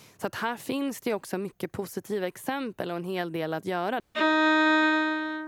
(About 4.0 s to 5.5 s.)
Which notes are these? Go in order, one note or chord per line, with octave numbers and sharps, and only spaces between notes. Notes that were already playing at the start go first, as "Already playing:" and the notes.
D#4